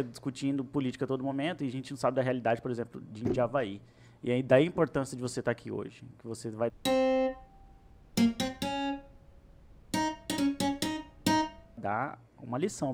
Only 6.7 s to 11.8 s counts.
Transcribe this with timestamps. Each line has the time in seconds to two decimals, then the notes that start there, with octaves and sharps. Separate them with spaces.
6.85 C4
8.17 A#3
8.40 C4
8.62 C#4
9.94 D#4
10.30 D#4
10.38 C#4
10.60 C#4
10.82 D#4
11.26 D#4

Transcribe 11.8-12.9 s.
dar uma lição